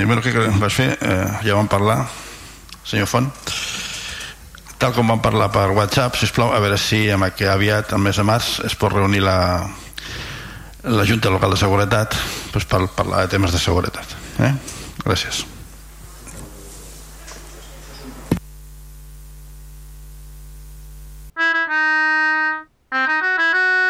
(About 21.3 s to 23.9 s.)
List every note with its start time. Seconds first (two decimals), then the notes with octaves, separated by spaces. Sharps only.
21.38 E4
21.53 E4
21.69 D#4
22.92 C4
23.07 D#4
23.22 F#4
23.38 E4
23.53 F#4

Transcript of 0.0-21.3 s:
bueno, que vas fer, eh, ja vam parlar, senyor Font, tal com vam parlar per WhatsApp, si plau, a veure si amb que aviat, el mes de març, es pot reunir la, la Junta Local de Seguretat doncs, per parlar de temes de seguretat eh? gràcies